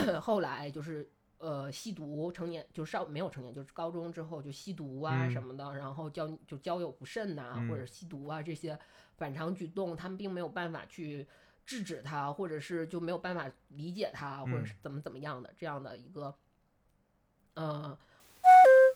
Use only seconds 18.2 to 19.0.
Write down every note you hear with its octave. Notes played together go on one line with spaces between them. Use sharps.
F#5
C5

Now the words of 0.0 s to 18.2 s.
后来就是呃吸毒，成年就上没有成年，就是高中之后就吸毒啊嗯。什么的，然后交就交友不慎呐、嗯或者吸毒啊这些反常举动，他们并没有办法去制止他，或者是就没有办法理解他，或者嗯。是怎么怎么样的这样的一个，呃，